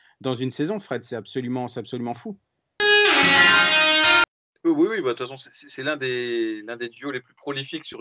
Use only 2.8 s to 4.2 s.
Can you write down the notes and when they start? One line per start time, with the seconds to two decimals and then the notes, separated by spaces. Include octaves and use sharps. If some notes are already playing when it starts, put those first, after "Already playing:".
Already playing: G#4
3.12 C#4
3.24 C#4
3.35 F4
3.47 D#4
4.03 F4